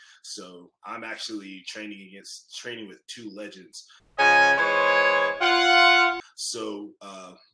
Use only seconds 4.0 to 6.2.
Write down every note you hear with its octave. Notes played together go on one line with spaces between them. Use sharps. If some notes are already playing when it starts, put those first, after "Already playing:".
C#3 F3 C#4 D#5 G#5
E3 G#3 C5 C#5
F4 F#5